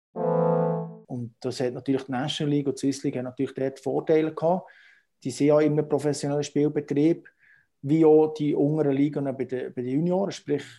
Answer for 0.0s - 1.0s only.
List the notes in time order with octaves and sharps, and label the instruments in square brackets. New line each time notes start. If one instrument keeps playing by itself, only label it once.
[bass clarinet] E3 [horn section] F3 B3 [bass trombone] A3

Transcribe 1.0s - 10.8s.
Und das hat natürlich die National League und die Swiss League natürlich dort Vorteile gehabt. Die sind ja immer professionellen Spielbetrieb, wie auch die unteren Ligen bei den, bei den Junioren, sprich